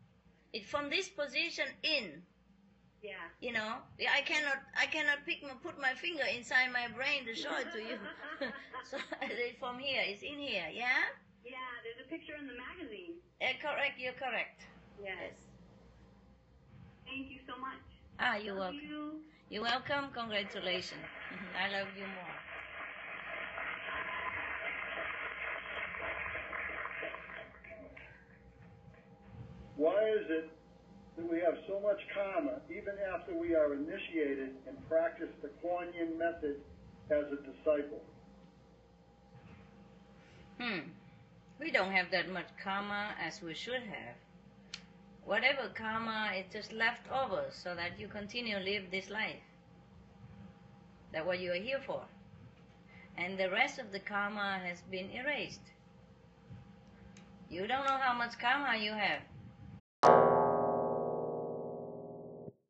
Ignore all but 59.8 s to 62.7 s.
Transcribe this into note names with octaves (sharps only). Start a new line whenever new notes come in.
A#1 D#2 B2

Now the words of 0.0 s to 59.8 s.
It's from this position in. Yeah. You know, I cannot, I cannot pick, my, put my finger inside my brain to show it to you. so it's from here. It's in here. Yeah. Yeah. There's a picture in the magazine. Uh, correct. You're correct. Yes. Thank you so much. Ah, you're Love welcome. you. You're welcome. Congratulations. I love you more. Why is it that we have so much karma even after we are initiated and practice the Kuan Yin method as a disciple? Hmm. We don't have that much karma as we should have. Whatever karma is just left over so that you continue to live this life. That's what you are here for. And the rest of the karma has been erased. You don't know how much karma you have.